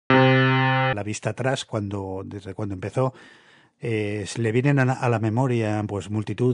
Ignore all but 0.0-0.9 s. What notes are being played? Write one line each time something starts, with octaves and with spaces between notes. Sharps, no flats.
C3